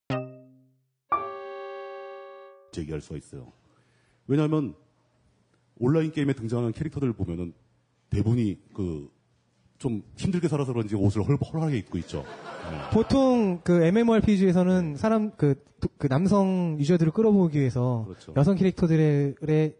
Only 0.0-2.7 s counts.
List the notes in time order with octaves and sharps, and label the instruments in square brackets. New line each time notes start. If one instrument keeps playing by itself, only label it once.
[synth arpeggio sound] C3 D#5 E7
[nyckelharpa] G4 C#5 [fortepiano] D6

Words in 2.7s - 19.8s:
제기할 수가 있어요. 왜냐하면, 온라인 게임에 등장하는 캐릭터들 보면은, 대부분이 그, 좀 힘들게 살아서 그런지 옷을 헐, 헐하게 입고 있죠. 보통 그 MMORPG에서는 사람 그, 도- 그 남성 유저들을 끌어모으기 위해서 그렇죠. 여성 캐릭터들의